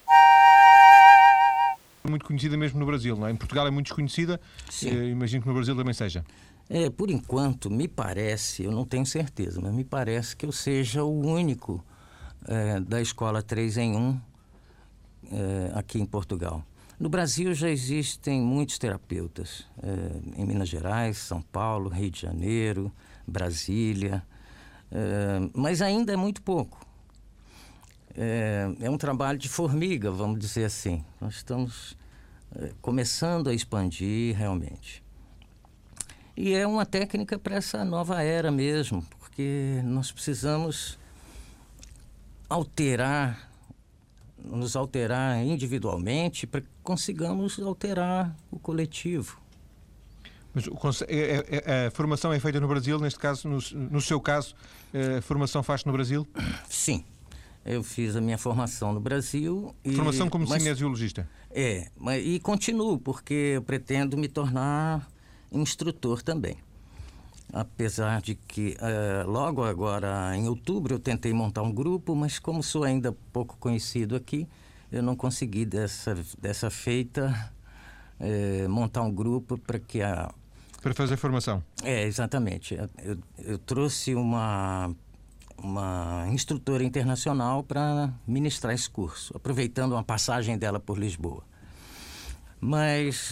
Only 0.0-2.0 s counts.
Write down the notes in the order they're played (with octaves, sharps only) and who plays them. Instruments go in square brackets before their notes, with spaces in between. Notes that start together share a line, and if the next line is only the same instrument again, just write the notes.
[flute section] G5 A#5